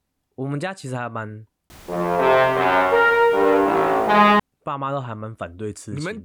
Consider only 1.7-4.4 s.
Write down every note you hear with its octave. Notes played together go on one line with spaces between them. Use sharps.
F2
C3
F#2
A#4
G2
A1
G#3